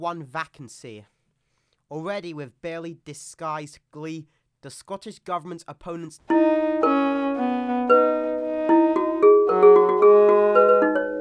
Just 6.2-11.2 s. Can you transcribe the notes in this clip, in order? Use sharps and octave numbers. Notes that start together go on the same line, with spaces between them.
D#4 E4
C#4 A#4
B3
D#4 B4
D#4
E4
F#4
G#4
F#3 A#4
G#4
F#4
F#4
G#3 G#4
F#4
B4
B4
D#4
C#5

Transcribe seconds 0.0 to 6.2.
one vacancy. Already, with barely disguised glee, the Scottish government's opponents,